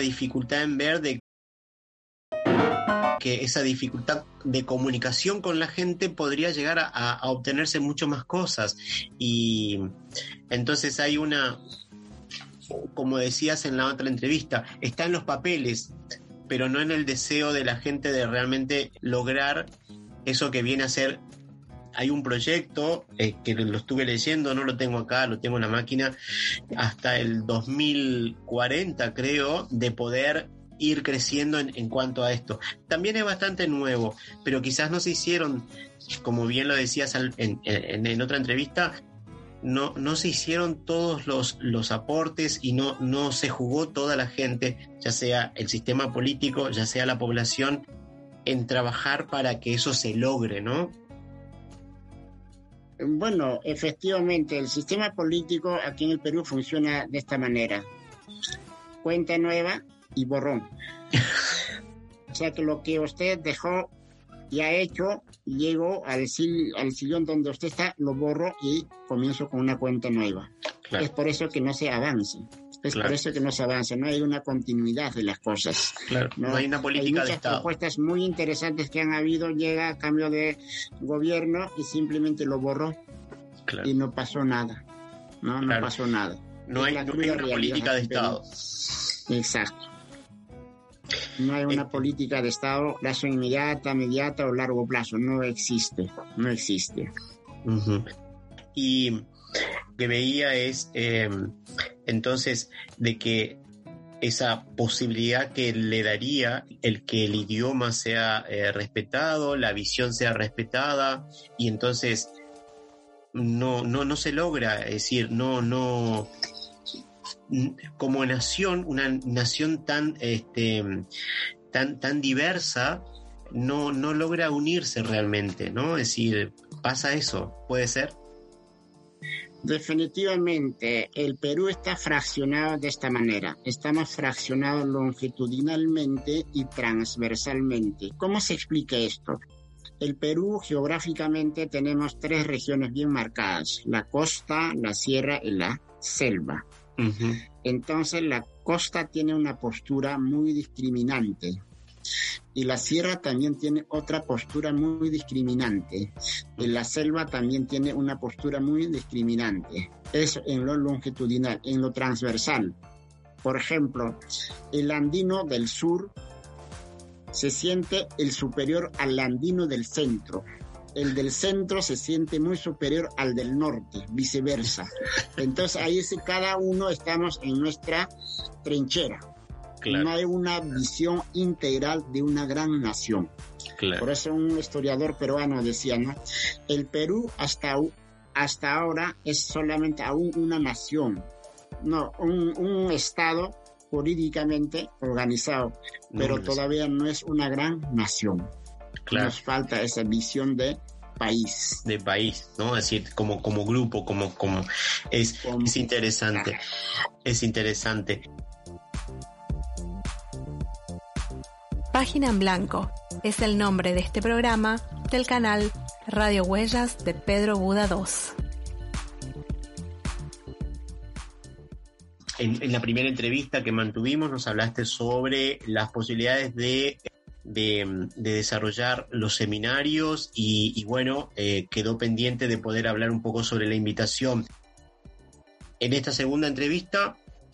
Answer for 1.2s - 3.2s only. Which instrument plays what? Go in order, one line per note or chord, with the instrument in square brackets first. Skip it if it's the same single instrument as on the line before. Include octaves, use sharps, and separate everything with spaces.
[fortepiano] D#5
A2 C3 F3 F#3 A#3 B3
A#1 G#2 A#3 A4 A#4
F5 F#5 E6
G#3 D#5 C6 F#6
D5 D#5 F#5 A5 C6 D6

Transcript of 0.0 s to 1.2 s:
dificultad en ver de